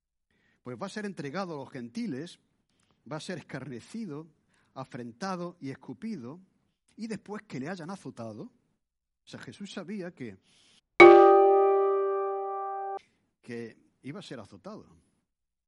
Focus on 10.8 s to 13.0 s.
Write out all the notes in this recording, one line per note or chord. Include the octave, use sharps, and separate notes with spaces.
F4 G4 D5 D#5